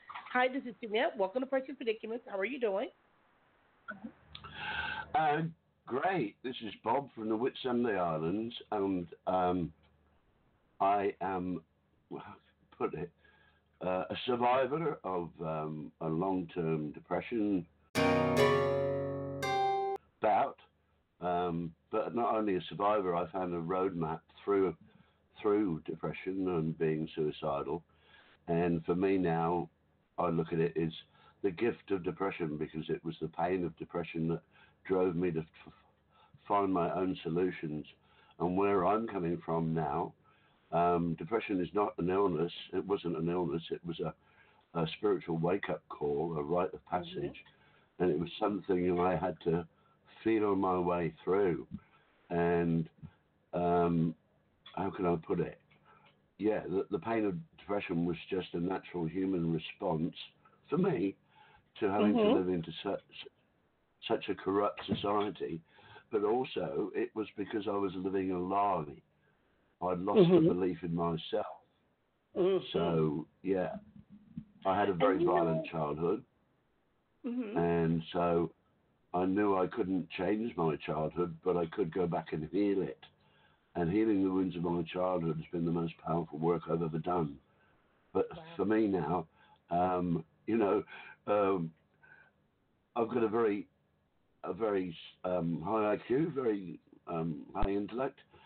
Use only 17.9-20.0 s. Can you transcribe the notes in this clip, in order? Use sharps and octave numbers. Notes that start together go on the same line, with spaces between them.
F#2 B2 D#3 D#4 F4
C#3 C#4 D5 B5
G4 C5